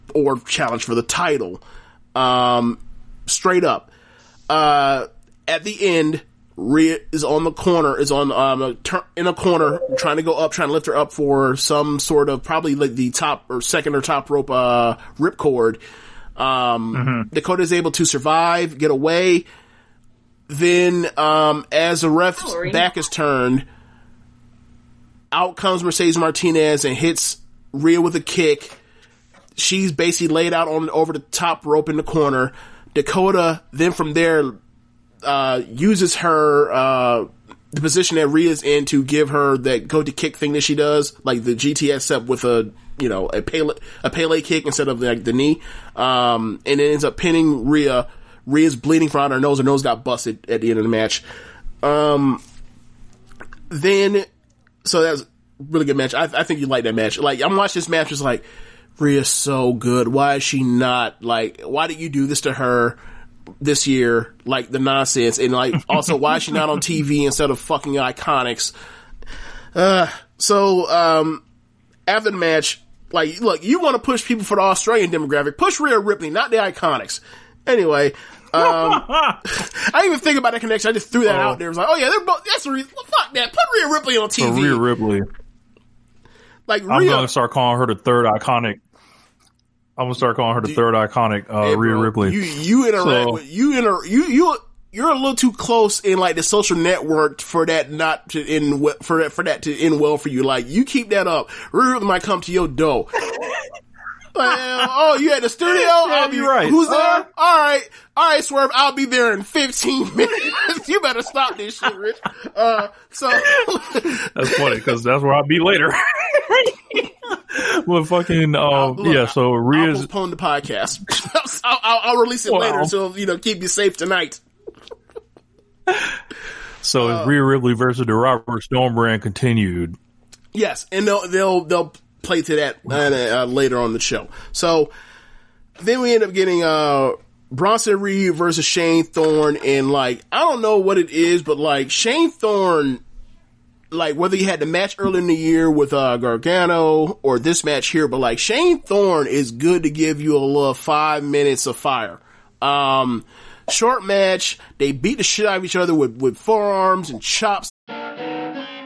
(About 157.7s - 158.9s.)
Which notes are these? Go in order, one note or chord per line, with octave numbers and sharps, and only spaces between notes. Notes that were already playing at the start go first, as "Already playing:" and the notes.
A#3 D4
D#3 B3
C#4 C6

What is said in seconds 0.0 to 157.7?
or challenge for the title. Um, straight up. Uh, at the end, Rhea is on the corner, is on, um, a tur- in a corner, trying to go up, trying to lift her up for some sort of, probably like the top or second or top rope, uh, ripcord. Um, Dakota is able to survive, get away. Then, um, as the ref's back is turned, out comes Mercedes Martinez and hits Rhea with a kick. She's basically laid out on over the top rope in the corner. Dakota then from there uh, uses her uh, the position that Rhea's in to give her that go to kick thing that she does, like the GTS up with a you know a Pele a Pele kick instead of like the knee, um, and it ends up pinning Rhea. Rhea's bleeding from her nose. Her nose got busted at the end of the match. Um, then so that was a really good match. I, I think you like that match. Like I'm watching this match, it's like Rhea's so good. Why is she not like? Why did you do this to her this year? Like the nonsense, and like also why is she not on TV instead of fucking Iconics? Uh, so um, after the match, like look, you want to push people for the Australian demographic, push Rhea Ripley, not the Iconics. Anyway. Um, I didn't even think about that connection. I just threw that Oh. out there. It was like, oh yeah, they're both. That's the reason. Well, fuck that. Put Rhea Ripley on TV. Rhea Ripley. like I'm gonna start calling her the third iconic. I'm gonna start calling her the third iconic uh, Hey, Rhea Ripley. You you interact So- with you inter you you you're a little too close in like the social network for that not to end we- for that for that to end well for you. Like you keep that up, Rhea Ripley might come to your door. Like, oh, you at the studio? I'll be right. Who's there? Uh, all right, all right, Swerve. I'll be there in 15 minutes. you better stop this shit, Rich. Uh, so That's funny because that's where I'll be later. well, fucking um, Look, yeah. So I'll Rhea's postpone the podcast. I'll, I'll, I'll release it Wow. later, so you know, keep you safe tonight. so uh, Rhea Ripley versus the Robert Stone brand continued. Yes, and they'll they'll they'll play to that uh, uh, later on the show. So then we end up getting uh Bronson Reed versus Shane Thorne, and like I don't know what it is, but like Shane Thorne, like whether he had the match early in the year with uh, Gargano or this match here, but like Shane Thorne is good to give you a little five minutes of fire. Um, short match, they beat the shit out of each other with with forearms and chops